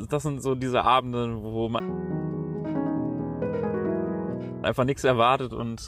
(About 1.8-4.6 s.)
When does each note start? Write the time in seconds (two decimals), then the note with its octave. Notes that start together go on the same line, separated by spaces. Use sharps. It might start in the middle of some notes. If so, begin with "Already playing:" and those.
Already playing: F#3 F#4
1.88 E2
2.10 D#3
2.32 E2
2.54 G#3
2.64 D#4
2.75 E2 C#4
2.86 D#4
2.97 B2
3.19 E2
3.41 G#2 B4
3.53 A#4
3.63 G#2 G#4
3.74 F#4
3.84 F#3 E4
4.07 F#3
4.28 B2